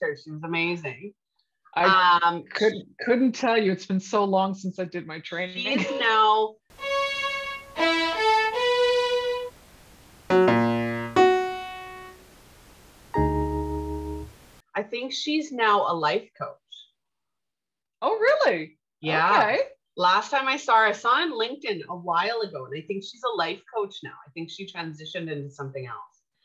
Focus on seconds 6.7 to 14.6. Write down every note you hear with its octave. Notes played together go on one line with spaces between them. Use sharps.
C#5
E4
A4
B4
F#3
A#2
F#4
D2 D#4 G#4 A#5